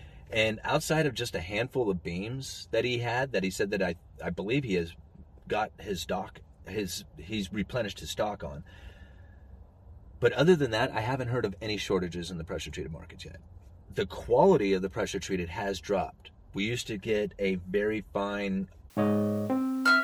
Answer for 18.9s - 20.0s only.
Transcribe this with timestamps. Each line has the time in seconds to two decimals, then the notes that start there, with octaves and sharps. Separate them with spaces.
18.97 G#2 C#5 D#5
19.50 C4
19.85 E5 E6 F6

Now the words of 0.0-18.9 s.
And outside of just a handful of beams that he had, that he said that I, I believe he has got his stock, his he's replenished his stock on. But other than that, I haven't heard of any shortages in the pressure treated markets yet. The quality of the pressure treated has dropped. We used to get a very fine,